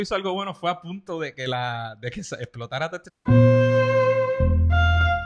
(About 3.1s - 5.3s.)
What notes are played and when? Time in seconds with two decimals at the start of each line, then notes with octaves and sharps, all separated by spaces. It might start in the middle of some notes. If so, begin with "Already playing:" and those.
3.28 A#2 B3 C5
4.40 E1
4.72 F5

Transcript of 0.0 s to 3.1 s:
hizo algo bueno fue a punto de que la de que se explotara todo este